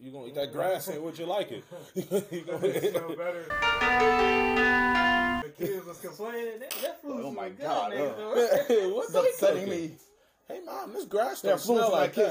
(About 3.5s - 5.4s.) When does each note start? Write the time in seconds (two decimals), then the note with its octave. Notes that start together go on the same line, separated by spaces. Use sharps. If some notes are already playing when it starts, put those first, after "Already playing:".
Already playing: D4
3.62 A#4
3.81 B3 A#4
4.00 A4
4.19 G4
4.56 B3
4.95 F4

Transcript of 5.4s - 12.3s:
The kids was complaining. That, that food Oh my good. God, next uh. What's It's they upsetting cooking? me. Hey mom, this grass Yeah, don't smell for my like kids.